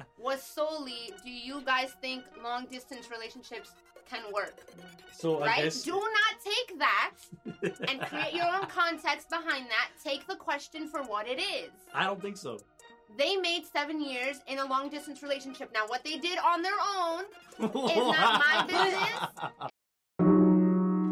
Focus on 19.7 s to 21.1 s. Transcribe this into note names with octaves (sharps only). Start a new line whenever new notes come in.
F#3 D#4 F4 G4